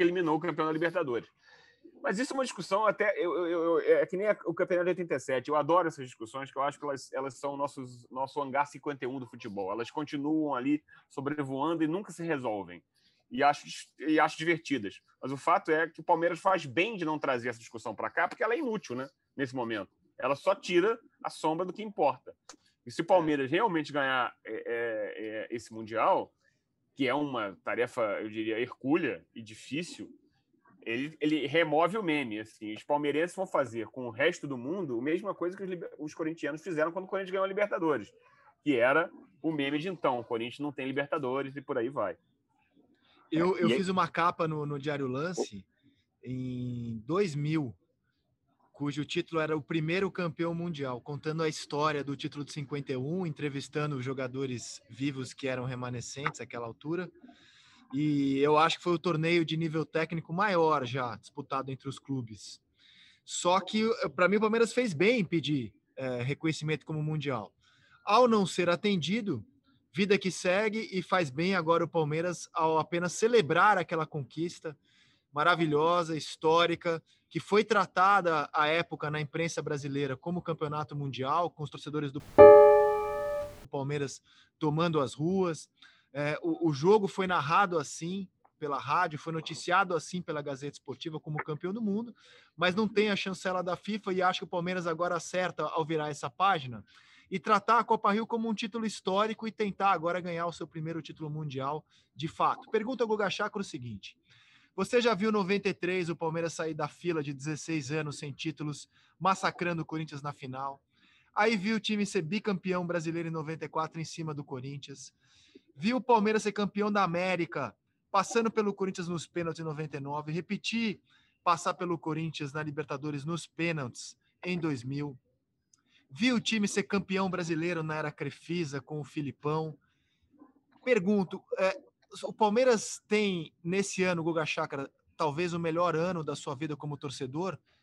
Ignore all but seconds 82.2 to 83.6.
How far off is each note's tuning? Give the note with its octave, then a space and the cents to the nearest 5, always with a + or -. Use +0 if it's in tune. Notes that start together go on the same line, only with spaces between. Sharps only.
G#4 +20 D5 -10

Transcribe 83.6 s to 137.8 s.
Palmeiras tomando as ruas. É, o, o jogo foi narrado assim, pela rádio, foi noticiado assim pela Gazeta Esportiva como campeão do mundo, mas não tem a chancela da FIFA e acho que o Palmeiras agora acerta ao virar essa página e tratar a Copa Rio como um título histórico e tentar agora ganhar o seu primeiro título mundial de fato. Pergunta ao Guga Chakra o seguinte: você já viu 93 o Palmeiras sair da fila de 16 anos sem títulos, massacrando o Corinthians na final? Aí viu o time ser bicampeão brasileiro em 94 em cima do Corinthians. Viu o Palmeiras ser campeão da América passando pelo Corinthians nos pênaltis em 99, repetir passar pelo Corinthians na Libertadores nos pênaltis em 2000. Vi o time ser campeão brasileiro na era Crefisa com o Filipão. Pergunto, é, o Palmeiras tem nesse ano, Guga Chakra, talvez o melhor ano da sua vida como torcedor?